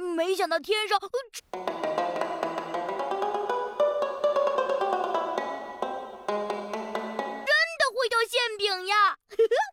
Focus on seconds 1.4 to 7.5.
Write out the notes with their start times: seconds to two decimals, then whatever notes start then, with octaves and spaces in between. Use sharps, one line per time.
1.53 F#3
1.67 E3
1.83 D#3
1.98 F3
2.16 D#3
2.21 E3
2.43 E3
2.58 E3
2.74 F3
2.89 G3
2.99 C#4
3.11 G4
3.22 G#4
3.34 G#4
3.49 B4
3.80 D5
4.02 C#5
4.24 D5
4.36 C#5
4.47 C#5
4.58 C5
4.69 C#5
4.81 G4
4.93 F#4
5.04 F4
5.14 E4
5.38 C#4
5.82 C4
6.28 G#3
6.50 G#3
6.73 A3
6.95 A3
7.19 C#4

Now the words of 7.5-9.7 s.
的会掉馅饼呀！